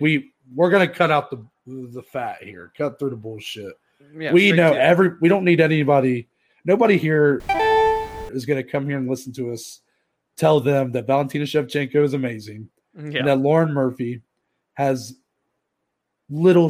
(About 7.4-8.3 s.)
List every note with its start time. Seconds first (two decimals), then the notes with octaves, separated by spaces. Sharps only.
7.49 G5
7.54 E4
7.59 A4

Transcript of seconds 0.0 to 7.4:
we we're gonna cut out the the fat here. Cut through the bullshit. Yeah, we know every. We don't need anybody. Nobody here